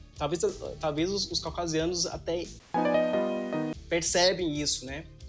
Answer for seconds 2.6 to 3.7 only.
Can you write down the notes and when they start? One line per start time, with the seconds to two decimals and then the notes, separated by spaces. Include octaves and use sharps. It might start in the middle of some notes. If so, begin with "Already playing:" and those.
2.74 F3 B3 D#4 G#5
2.85 D5
2.94 D#5
3.13 G3 B3 F4 D#5
3.53 D#3 B3 D#4 D#5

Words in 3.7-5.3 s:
percebem isso, né?